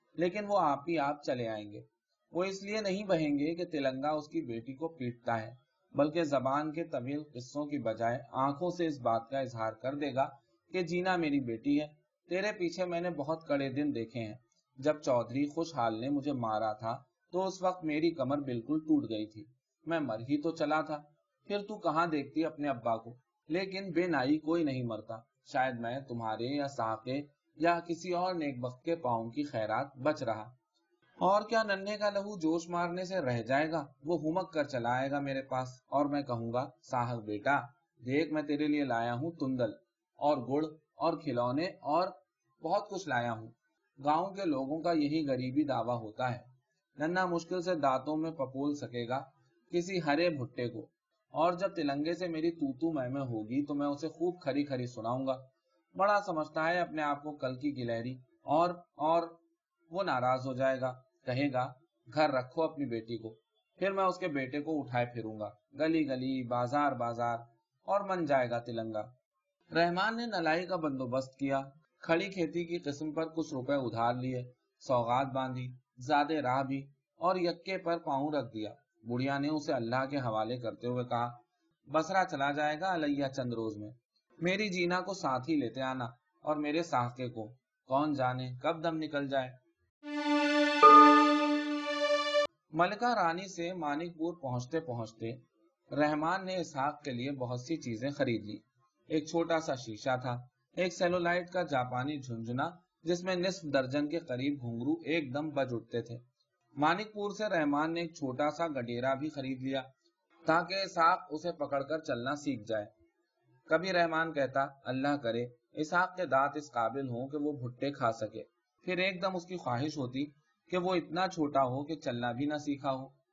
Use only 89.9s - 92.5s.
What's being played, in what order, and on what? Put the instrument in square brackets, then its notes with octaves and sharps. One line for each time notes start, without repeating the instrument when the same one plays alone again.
[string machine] D4 A5
[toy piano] A4
[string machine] D5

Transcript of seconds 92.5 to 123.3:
ملکہ رانی سے مانک پور پہنچتے پہنچتے رحمان نے اسحاق کے لیے بہت سی چیزیں خرید لی ایک چھوٹا سا شیشہ تھا، ایک سیلولائٹ کا جاپانی جھنجنا جس میں نصف درجن کے قریب گھنگرو ایک دم بج اٹھتے تھے۔ مانک پور سے رحمان نے ایک چھوٹا سا گڈیرا بھی خرید لیا تاکہ اسحاق اسے پکڑ کر چلنا سیکھ جائے۔ کبھی رحمان کہتا، اللہ کرے، اسحاق کے دانت اس قابل ہوں کہ وہ بھٹے کھا سکے۔ پھر ایک دم اس کی خواہش ہوتی کہ وہ اتنا چھوٹا ہو کہ چلنا بھی نہ سیکھا ہو۔